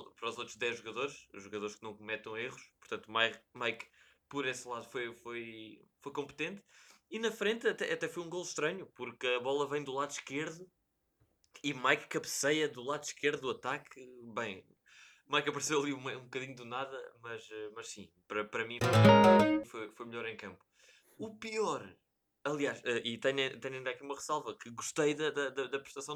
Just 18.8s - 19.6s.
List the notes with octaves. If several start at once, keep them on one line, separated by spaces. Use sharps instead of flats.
B2 F3
A2 E3
G#3 C#4 A#4
F#3
D#4